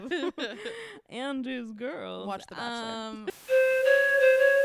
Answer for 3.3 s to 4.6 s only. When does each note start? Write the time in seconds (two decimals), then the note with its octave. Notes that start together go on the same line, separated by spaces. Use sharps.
3.49 C5
3.84 C#5
4.20 C5
4.38 C#5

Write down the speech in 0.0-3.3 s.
of Andrew's Girl. Watch The Bachelor.